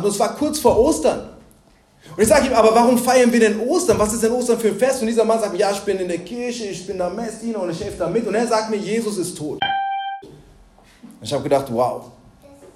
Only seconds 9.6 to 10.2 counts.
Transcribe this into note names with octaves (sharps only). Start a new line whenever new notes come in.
G5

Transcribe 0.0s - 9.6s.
Und es war kurz vor Ostern. Und ich sage ihm, aber warum feiern wir denn Ostern? Was ist denn Ostern für ein Fest? Und dieser Mann sagt mir, ja, ich bin in der Kirche, ich bin da Messdiener und ich helfe da mit. Und er sagt mir, Jesus ist tot.